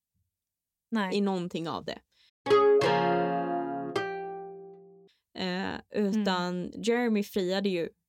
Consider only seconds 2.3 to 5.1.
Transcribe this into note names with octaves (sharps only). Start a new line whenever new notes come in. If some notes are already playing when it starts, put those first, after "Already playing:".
C#4 G#4
C#3 F3 A#3
G4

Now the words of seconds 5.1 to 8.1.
Eh, utan Jeremy friade ju